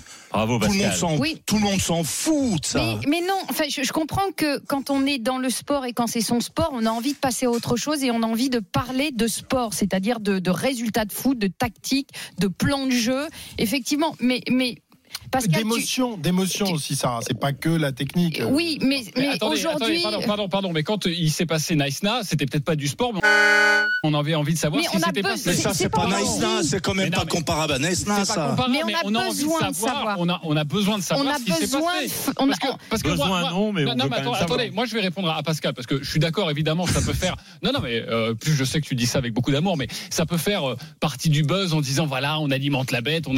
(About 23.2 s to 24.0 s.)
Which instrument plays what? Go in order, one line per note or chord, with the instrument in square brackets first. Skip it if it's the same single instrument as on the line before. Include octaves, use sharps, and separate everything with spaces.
[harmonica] G#3 D4 [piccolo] F#6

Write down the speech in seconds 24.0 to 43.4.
on avait envie de savoir Mais s'était besoin- passé. Mais ça, c'est pas pas. Naïsna, c'est quand même Mais non, pas mais- comparable à Naïsna, pas ça. Mais on a envie de besoin de savoir. On a, on a besoin de savoir On a ce qui s'est besoin on a- parce que, parce que Besoin, moi, moi- non, mais on non, mais attendez, moi je vais répondre à Pascal parce que je suis d'accord évidemment ça peut faire non non mais euh, plus je sais que tu dis ça avec beaucoup d'amour mais ça peut faire euh, partie du buzz en disant voilà on alimente la bête on